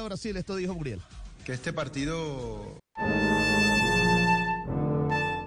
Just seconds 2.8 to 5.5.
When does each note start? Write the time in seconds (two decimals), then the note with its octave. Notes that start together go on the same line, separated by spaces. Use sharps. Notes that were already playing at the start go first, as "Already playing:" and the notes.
2.98 A1 D#2 G#3 A5
3.76 F#1 A#2 F3
4.65 F1 D3
5.10 A5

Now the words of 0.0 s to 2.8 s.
Brasil? Esto dijo Muriel. Que este partido